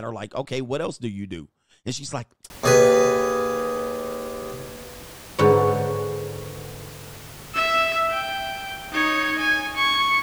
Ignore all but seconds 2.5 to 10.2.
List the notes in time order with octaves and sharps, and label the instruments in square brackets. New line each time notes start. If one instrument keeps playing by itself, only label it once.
[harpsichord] D#2 G#4 B4
[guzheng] G#2 D3 B4 C#5
[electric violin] E5 E6
G5
D#4 C#5
G#5
C#6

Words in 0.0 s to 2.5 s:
her like, okay, what else do you do? And she's like,